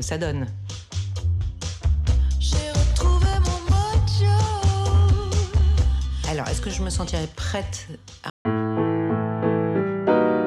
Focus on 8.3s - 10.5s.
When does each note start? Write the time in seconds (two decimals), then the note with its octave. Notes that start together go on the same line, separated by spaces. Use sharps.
8.45 A2
8.77 E3 A3
9.10 A2
9.42 E3 A3
9.75 G3
10.07 A#3 D#4 F#4 B4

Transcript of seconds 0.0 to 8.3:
ça donne. J'ai retrouvé mon mojo. Alors, est-ce que je me sentirais prête à